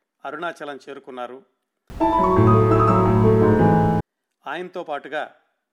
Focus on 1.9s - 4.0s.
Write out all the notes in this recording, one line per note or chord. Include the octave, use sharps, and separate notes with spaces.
E4 A5
B5
F#3
C#6
A2
D#6
A3
E4 E6
D#6
F#3 E6
A2
A3
G#2
E3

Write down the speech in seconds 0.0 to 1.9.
అరుణాచలం చేరుకున్నారు.